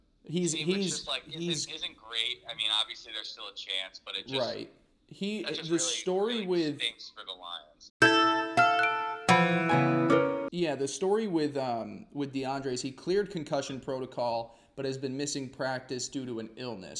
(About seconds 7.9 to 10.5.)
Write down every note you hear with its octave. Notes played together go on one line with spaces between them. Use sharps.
E4 A4 G6 G#6
A4 F5 F6
F#6 D7
E3 F3 F#5 B5
C#3 B3 G#5
C#4 A#4 B4 D6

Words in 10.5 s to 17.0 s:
yeah the story with um with DeAndre is he cleared concussion protocol but has been missing practice due to an illness.